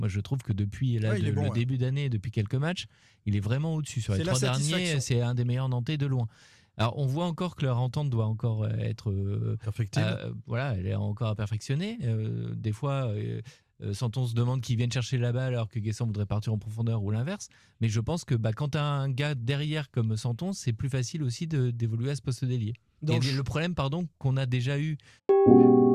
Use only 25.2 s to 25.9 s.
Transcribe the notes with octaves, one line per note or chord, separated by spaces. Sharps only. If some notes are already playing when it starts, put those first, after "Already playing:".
G4
B2 G#3 C#4 F#4